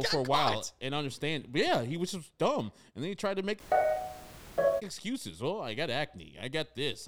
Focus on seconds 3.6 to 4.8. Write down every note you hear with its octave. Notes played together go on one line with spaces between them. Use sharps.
D#5 F#5
C#5 E5